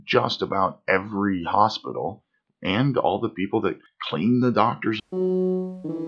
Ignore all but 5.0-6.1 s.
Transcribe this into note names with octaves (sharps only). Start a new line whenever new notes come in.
F#3
D#3
E3